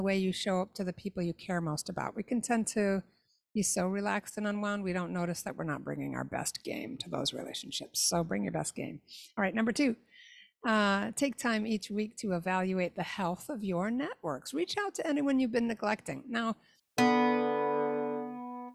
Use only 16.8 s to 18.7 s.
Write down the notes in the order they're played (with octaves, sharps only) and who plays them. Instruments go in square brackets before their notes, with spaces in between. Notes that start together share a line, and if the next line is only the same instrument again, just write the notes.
[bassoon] D3 [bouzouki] B3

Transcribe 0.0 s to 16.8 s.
the way you show up to the people you care most about we can tend to be so relaxed and unwound, we don't notice that we're not bringing our best game to those relationships. So bring your best game. All right, number two, uh, take time each week to evaluate the health of your networks. Reach out to anyone you've been neglecting. Now,